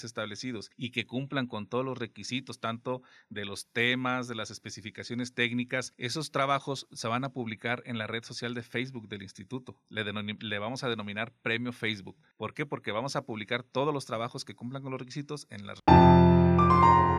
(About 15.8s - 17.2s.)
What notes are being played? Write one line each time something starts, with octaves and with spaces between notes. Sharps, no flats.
F2 C3 F3 A5
D6
C6
A#5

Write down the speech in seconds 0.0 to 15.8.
establecidos y que cumplan con todos los requisitos, tanto de los temas, de las especificaciones técnicas, esos trabajos se van a publicar en la red social de Facebook del instituto. Le, vamos a denominar Premio Facebook. ¿Por qué? Porque vamos a publicar todos los trabajos que cumplan con los requisitos en las